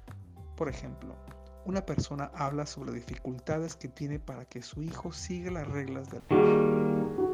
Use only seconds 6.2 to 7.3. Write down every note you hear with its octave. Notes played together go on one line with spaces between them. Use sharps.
D#3 G3 A#3 F#4 G#4
F#4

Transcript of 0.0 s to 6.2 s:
Por ejemplo, una persona habla sobre dificultades que tiene para que su hijo siga las reglas de